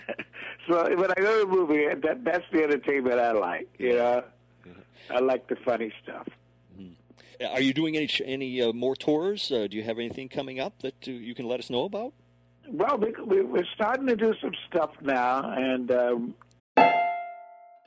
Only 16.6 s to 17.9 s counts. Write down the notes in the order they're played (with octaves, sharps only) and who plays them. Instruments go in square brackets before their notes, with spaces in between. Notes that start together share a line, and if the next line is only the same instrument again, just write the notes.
[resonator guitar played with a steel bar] E5 F5 [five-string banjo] A5